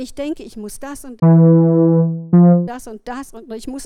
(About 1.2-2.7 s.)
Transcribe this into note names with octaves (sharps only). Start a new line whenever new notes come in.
E3
F3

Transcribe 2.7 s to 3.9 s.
das und das und ich muss